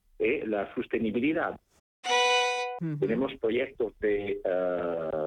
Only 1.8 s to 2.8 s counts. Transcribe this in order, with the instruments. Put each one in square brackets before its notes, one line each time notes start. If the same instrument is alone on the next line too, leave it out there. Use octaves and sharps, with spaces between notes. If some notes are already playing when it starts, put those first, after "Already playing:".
[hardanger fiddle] B4 F#5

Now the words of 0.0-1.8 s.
es la sostenibilidad.